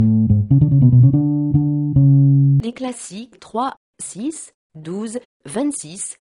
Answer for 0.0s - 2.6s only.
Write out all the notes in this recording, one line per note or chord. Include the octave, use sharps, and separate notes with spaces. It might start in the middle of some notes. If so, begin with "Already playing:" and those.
Already playing: A2 A3
G#2 G#3
C#3 C#4
D3 D4
C#3 C#4
B2 B3
B2 B3
C#3 C#4
D3 D4
D3 D4
C#3 C#4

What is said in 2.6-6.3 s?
des classiques 3, 6, 12, 26,